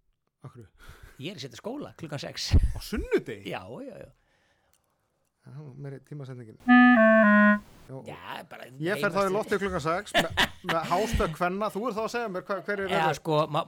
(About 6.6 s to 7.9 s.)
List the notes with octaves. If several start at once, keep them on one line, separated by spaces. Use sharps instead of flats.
B3
A3
G#3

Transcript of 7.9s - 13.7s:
Og, já bara Ég fer þá í loftið klukkan 6 með, með hástökk kvenna, þú er þá að segja mér hver, hver er Já, sko, má-